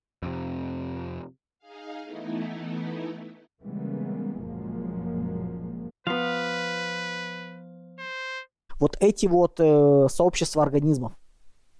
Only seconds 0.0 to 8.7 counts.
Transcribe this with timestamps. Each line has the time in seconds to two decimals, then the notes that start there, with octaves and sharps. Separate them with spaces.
0.23 F2 C3
1.59 D#4 G#4 F5
2.03 E3 A3 B3 D#4 E4
3.63 C#3 E3 G3 G#3 A#3 B3
4.44 F#1 A#2 F3 F#3 G#3 A#3
6.07 F3 B3 B4 F5
7.98 C5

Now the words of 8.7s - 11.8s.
вот эти вот э, сообщества организмов.